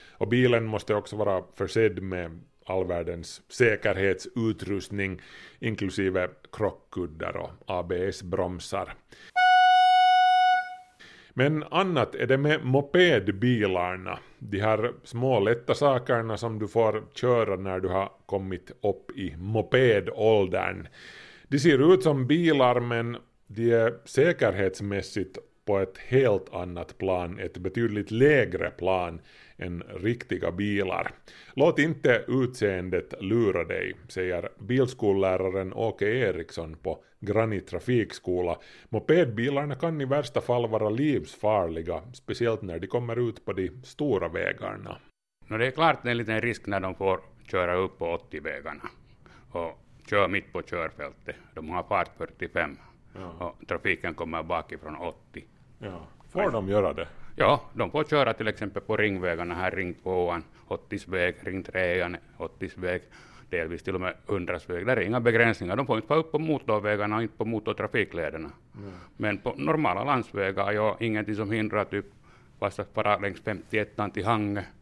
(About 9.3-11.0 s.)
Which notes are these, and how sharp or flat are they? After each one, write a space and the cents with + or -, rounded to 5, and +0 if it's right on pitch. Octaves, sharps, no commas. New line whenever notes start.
F#5 -10